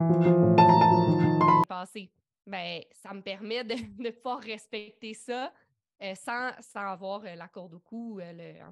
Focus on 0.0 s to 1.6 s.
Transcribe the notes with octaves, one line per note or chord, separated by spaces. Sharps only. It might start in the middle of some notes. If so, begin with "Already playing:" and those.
Already playing: E3
F3
F3
A2
A2 A5
A#5
F3
A5
F3
D#3
D#3
C6
B5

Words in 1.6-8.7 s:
passée. Ben, ça me permet de, de pouvoir respecter ça euh, sans, avoir euh, la corde au cou, en